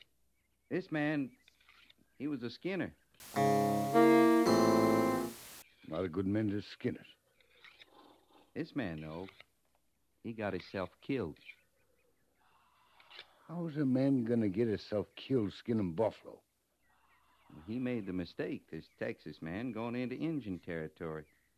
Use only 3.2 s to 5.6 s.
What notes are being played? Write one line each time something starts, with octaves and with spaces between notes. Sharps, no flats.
G#2 C#3
A#3 E4
A#1 A2 E3 C4 C6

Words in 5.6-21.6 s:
A lot of good men are skinners. This man, though, he got himself killed. How's a man gonna get himself killed skinning buffalo? He made the mistake, this Texas man, going into Indian territory.